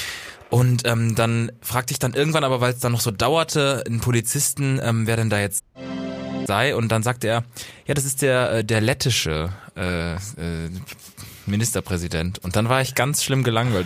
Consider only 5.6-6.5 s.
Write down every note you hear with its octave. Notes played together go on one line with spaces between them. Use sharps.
F2 C3 G3 C4 C5 E5